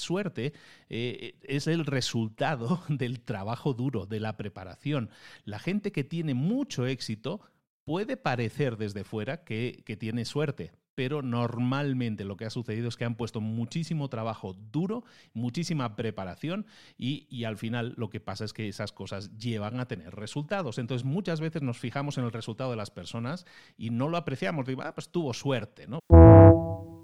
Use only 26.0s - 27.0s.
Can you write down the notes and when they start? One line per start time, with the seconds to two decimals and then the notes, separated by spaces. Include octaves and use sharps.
26.11 E2 E3
26.25 A2
26.33 G2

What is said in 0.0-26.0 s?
suerte eh, es el resultado del trabajo duro, de la preparación. La gente que tiene mucho éxito puede parecer desde fuera que, que tiene suerte, pero normalmente lo que ha sucedido es que han puesto muchísimo trabajo duro, muchísima preparación y, al final lo que pasa es que esas cosas llevan a tener resultados. Entonces muchas veces nos fijamos en el resultado de las personas y no lo apreciamos. Digo, ah, pues tuvo suerte, ¿no?